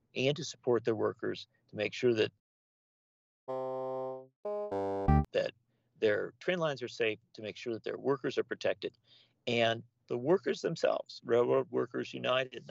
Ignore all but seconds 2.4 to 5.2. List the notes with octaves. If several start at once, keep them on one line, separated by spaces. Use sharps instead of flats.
C3
G#3
G2
D2 G4